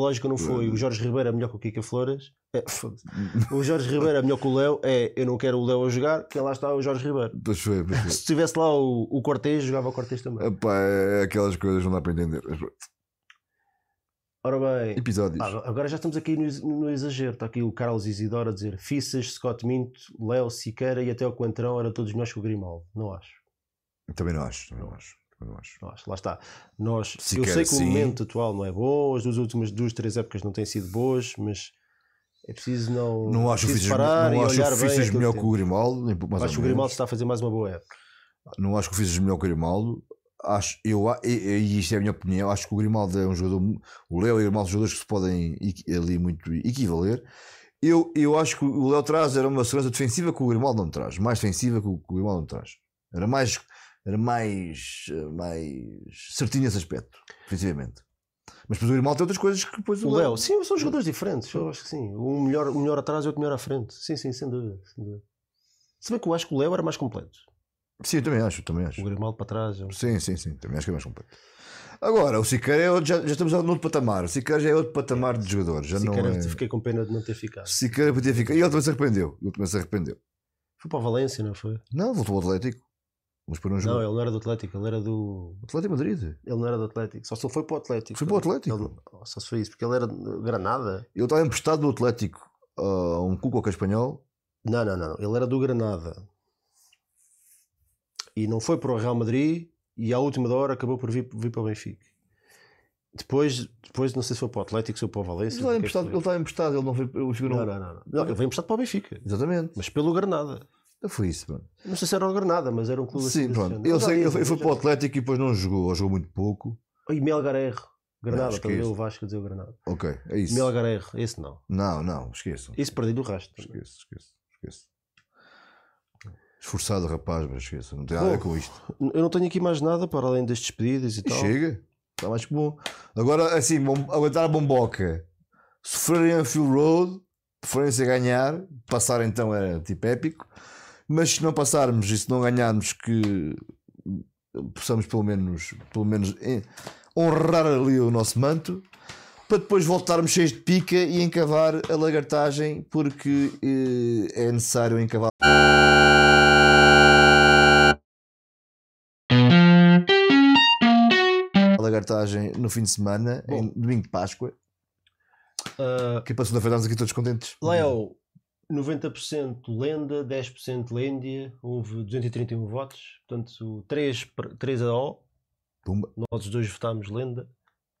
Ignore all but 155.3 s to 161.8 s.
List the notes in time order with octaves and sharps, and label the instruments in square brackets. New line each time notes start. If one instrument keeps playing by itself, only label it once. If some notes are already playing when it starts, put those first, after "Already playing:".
[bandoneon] D2 G5 F6 F#6
[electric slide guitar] B2
F3
G4
C#4
A#5
A#3
F#4
G3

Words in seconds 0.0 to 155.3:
lógica não foi o Jorge Ribeiro é melhor que o Kika Flores. É, o Jorge Ribeiro é melhor que o Léo. É, eu não quero o Léo a jogar, quem lá está é o Jorge Ribeiro. Pois foi, pois foi. Se tivesse lá o, o Cortez, jogava o Cortez também. Epá, é aquelas coisas que não dá para entender. Ora bem, Episódios. ah, agora já estamos aqui no, no exagero. Está aqui o Carlos Isidoro a dizer Fissas, Scott Minto, Léo, Siqueira e até o Coentrão eram todos nós com o Grimaldo. Não acho. Também não acho, também não acho. Também não acho. Não acho. Lá está. Nós, eu sei que sim. o momento atual não é bom, as duas últimas duas, três épocas não têm sido boas, mas é preciso não, Não acho preciso Fissas, parar não e acho olhar bem. Melhor que que o Grimaldo, nem mais Acho que o Grimaldo está a fazer mais uma boa época. Não acho que o Fissas melhor que o Grimaldo. Acho, eu, e, isto é a minha opinião, acho que o Grimaldo é um jogador, o Léo e o Grimaldo são jogadores que se podem ali muito equivaler. Eu, eu acho que o Léo traz era uma segurança defensiva que o Grimaldo não traz, mais defensiva que o, que o Grimaldo não traz. Era mais, era mais, eh, mais certinho nesse aspecto, defensivamente. Mas depois o Grimaldo tem outras coisas que depois O Léo, sim, são jogadores diferentes. Eu acho que sim. Um melhor, um melhor atrás e outro melhor à frente. Sim, sim, sem dúvida. Sem dúvida. Se bem que eu acho que o Léo era mais completo. Sim, eu também acho, também acho. O Grimaldo para trás. eu- Sim, sim, sim. Também acho que é mais completo. Agora, o Siqueira é outro- já, já estamos no outro patamar. O Siqueira já é outro patamar de jogador. Já não Siqueira, é... Fiquei com pena de não ter ficado. Siqueira podia ficar. E ele também se arrependeu. Ele também se arrependeu. Foi para o Valência, não foi? Não, voltou ao Atlético. Mas por um Não, jogo. ele não era do Atlético, ele era do. Atlético Madrid. Ele não era do Atlético, só se ele foi para o Atlético. Foi para o Atlético. Ele- oh, só se foi isso, porque ele era de Granada. Ele estava emprestado do Atlético a um cuco espanhol. Não, não, não. Ele era do Granada. E não foi para o Real Madrid e à última da hora acabou por vir, vir para o Benfica. Depois, depois, não sei se foi para o Atlético, se foi para o Ele Valência. o que é emprestado. Ele estava emprestado. Ele não foi. O Benfica Não, não. não, não, não. Ele veio emprestado para o Benfica, Exatamente. mas pelo Granada. Não foi isso, mano. Não sei se era o Granada, mas era um clube Sim, assim. pronto. Ele, sei, ele foi, para o Atlético e depois não jogou. Ou jogou muito pouco. E Melgarerro. Granada, Não, para ver esquece. o Vasco dizer o Granada. Ok, é isso. Melgarerro, esse não. Não, não, esqueçam. Esse perdi do resto. Esqueço, esqueço, esqueço. Esforçado rapaz, mas esqueço. Não tem nada a ver Bom, com isto. Eu não tenho aqui mais nada para além das despedidas e tal. chega. Está mais que bom. Agora, assim, bom, aguentar a bomboca. Sofrerem a Phil Road, preferência ganhar, passar então era tipo épico. Mas se não passarmos e se não ganharmos, que possamos pelo menos, pelo menos eh, honrar ali o nosso manto. Para depois voltarmos cheios de pica e encavar a lagartagem, porque eh, é necessário encavar